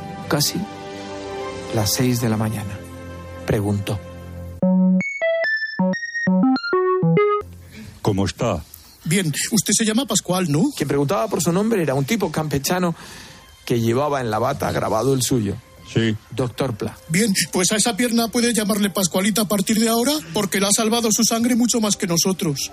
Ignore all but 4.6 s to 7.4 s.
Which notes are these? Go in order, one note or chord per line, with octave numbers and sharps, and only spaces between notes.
F#3
C#7
E5
A6
F#3
A#6
F#3
C4
F6
F#4
E3
G#4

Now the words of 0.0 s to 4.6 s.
Casi las seis de la mañana. Preguntó.